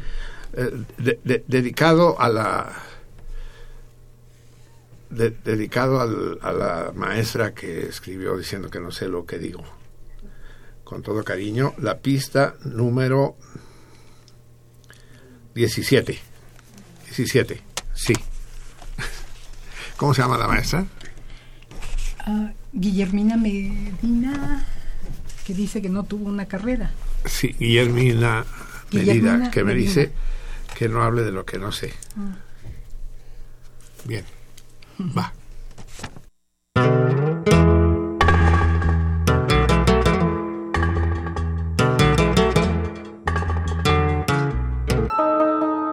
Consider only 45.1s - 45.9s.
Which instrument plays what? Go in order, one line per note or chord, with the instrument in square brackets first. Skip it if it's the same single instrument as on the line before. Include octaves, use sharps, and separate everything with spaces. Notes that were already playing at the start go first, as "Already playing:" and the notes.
Already playing: [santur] A4 [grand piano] E6
[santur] D#4
D#4
D#4